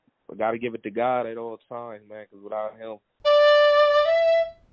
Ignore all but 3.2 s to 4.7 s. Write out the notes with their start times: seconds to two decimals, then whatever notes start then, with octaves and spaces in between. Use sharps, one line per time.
3.25 D5
4.05 E5